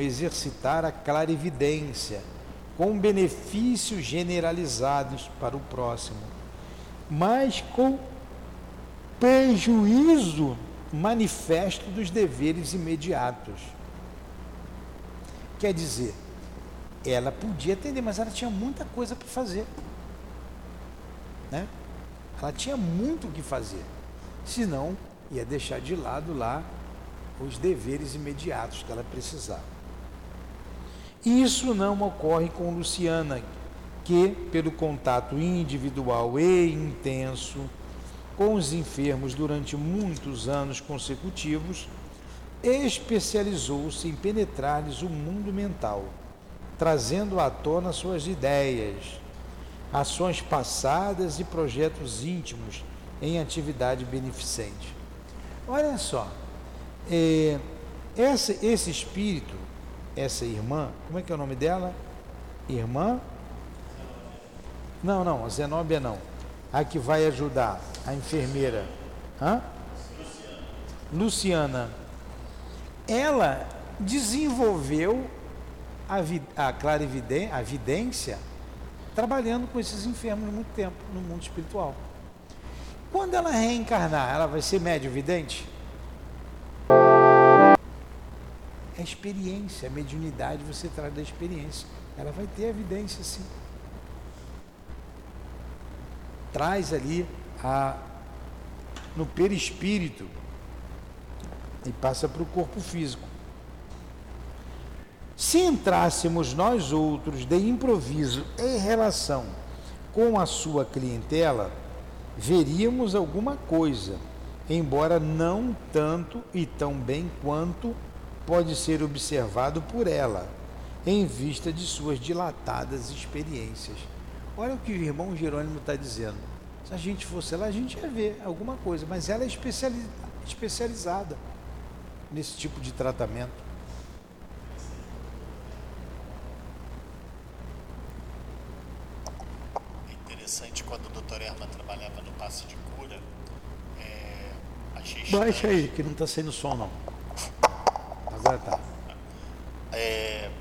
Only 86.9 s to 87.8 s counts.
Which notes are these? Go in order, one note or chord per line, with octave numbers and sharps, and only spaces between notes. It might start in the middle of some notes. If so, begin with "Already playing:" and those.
Already playing: C3 F3 A3 G4
E3 G3 D4